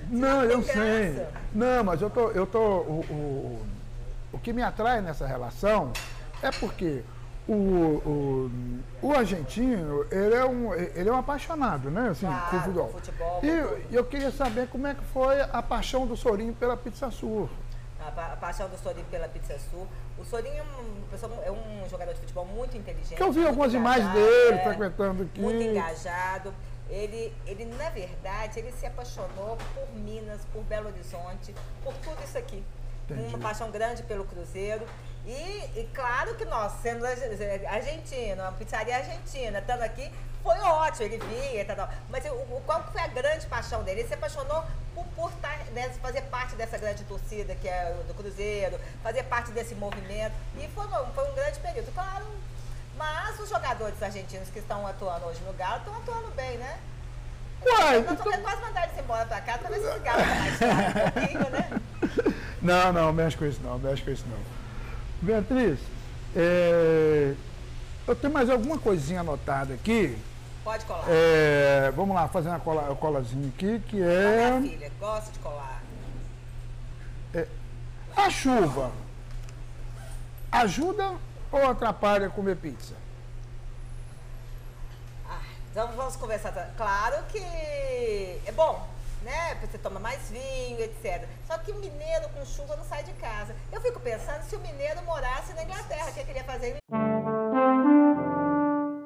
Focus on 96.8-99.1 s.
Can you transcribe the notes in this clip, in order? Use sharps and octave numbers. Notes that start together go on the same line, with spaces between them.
G2 D3 A3
A3
C4
D4
F2 C3 D#3 D4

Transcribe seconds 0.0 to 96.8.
Não, não eu sei. Não, mas eu tô. Eu tô o, o, o que me atrai nessa relação é porque o, o, o, argentino, ele é, um, ele é um apaixonado, né? Assim, claro, com futebol. futebol e eu queria saber como é que foi a paixão do Sorinho pela Pizza Sul. A, a paixão do Sorinho pela Pizza Sul. O Sorinho é um, é um jogador de futebol muito inteligente. Que eu vi algumas imagens dele é, frequentando aqui. Muito engajado. Ele, ele, na verdade, ele se apaixonou por Minas, por Belo Horizonte, por tudo isso aqui. Entendi. Uma paixão grande pelo Cruzeiro. E, e, claro que nós, sendo argentino, uma pizzaria argentina, estando aqui, foi ótimo, ele vinha, tal, mas o, qual foi a grande paixão dele? Ele se apaixonou por, tar, né, fazer parte dessa grande torcida que é do Cruzeiro, fazer parte desse movimento, e foi, foi um grande período. Claro, mas os jogadores argentinos que estão atuando hoje no Galo estão atuando bem, né? Uai, Nós então... quase mandar eles embora pra cá, talvez esse Galo tá mais claro um pouquinho, né? Não, não, mexe com isso não, mexe com isso não. Beatriz, é, eu tenho mais alguma coisinha anotada aqui. Pode colar. É, vamos lá, fazer uma cola, colazinha aqui, que é. A minha filha gosta de colar. É, a chuva ajuda ou atrapalha comer pizza? Ah, então vamos conversar. Claro que é bom, né? Você toma mais vinho, etc. Só que o mineiro com chuva não sai de casa. Eu fico pensando se o mineiro morasse na Inglaterra, o que ele queria fazer em